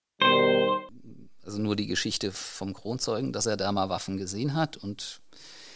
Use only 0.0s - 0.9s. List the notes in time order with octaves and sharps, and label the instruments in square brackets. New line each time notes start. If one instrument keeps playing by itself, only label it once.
[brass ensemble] B2 D#3 G3 [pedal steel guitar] C5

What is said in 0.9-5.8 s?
Also nur die Geschichte vom Kronzeugen, dass er da mal Waffen gesehen hat und